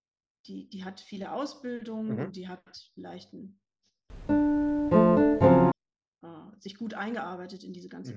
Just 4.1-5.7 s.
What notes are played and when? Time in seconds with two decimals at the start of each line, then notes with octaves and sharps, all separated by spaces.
4.29 D4
4.91 F3 A3
5.17 D4
5.40 C#3 F3 F#3 C4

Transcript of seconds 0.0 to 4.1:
die, die hat viele Ausbildungen mhm. und die hat vielleicht ein,